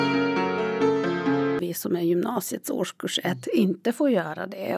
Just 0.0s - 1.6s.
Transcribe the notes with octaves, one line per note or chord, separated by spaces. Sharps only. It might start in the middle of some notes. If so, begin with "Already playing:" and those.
Already playing: C#3 F#3 A3 A#4
C#3
F#3
A3
C#3 A4
F3
C#3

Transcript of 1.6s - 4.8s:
vi som är gymnasiets årskurs 1 mm. inte får göra det.